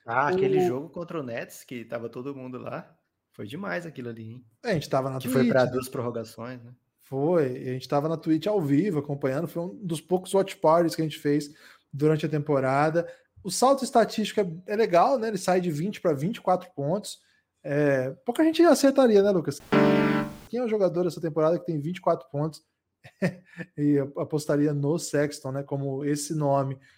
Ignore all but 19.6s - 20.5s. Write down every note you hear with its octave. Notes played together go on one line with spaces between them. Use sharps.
D3 G3 A3 D4 D#4 D5